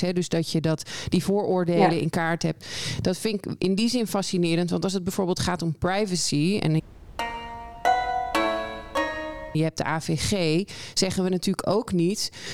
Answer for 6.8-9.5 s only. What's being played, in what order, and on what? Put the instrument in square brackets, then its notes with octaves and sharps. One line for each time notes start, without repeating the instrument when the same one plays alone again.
[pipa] A#3
[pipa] B4 [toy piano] F5 F#5
[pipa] A3 E4 C#5
D#4 C#5